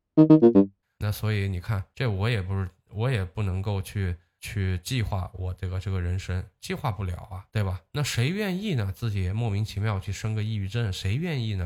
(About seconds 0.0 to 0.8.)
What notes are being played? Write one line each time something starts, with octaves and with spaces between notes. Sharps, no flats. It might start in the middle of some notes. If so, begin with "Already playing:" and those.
D#3
D#3
A#2
G2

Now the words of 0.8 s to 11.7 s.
那所以你看，这我也不是，我也不能够去去计划我这个这个人生，计划不了啊，对吧？那谁愿意呢？自己莫名其妙去生个抑郁症，谁愿意呢？